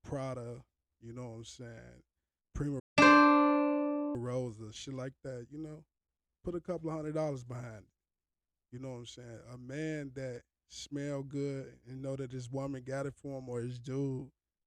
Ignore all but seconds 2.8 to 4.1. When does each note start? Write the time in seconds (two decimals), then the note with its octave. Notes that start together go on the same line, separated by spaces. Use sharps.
2.98 D4 C5